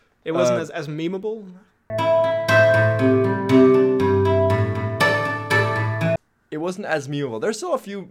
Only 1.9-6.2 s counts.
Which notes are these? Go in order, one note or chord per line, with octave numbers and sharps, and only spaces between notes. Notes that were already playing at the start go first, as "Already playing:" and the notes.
Already playing: A2 A3
E4
E4
A2 C5 E5
A2
C3
G3
C3
D4
G2
E4
A2
A2
D4 A4 D5
D4
A2 A4 D5
A2
E3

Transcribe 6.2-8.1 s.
It wasn't as memeable. There's still a few.